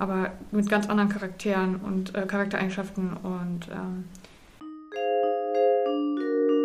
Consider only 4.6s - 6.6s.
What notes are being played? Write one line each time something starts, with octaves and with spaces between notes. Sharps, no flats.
D#4
G#4 C5 F5
D#4
G#4 C5 F5
D4
F#4 A#4
D4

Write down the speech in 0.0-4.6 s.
aber mit ganz anderen Charakteren und äh, Charaktereigenschaften und ähm,